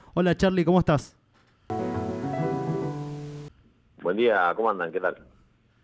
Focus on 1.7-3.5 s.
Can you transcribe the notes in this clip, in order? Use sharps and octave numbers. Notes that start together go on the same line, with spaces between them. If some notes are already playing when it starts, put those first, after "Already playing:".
Already playing: A2 F#4
F#3 B3
A2
F#3 B3
C#3 F#4
E5
E3 G3 B4
C#3
E3 G3
D3 B4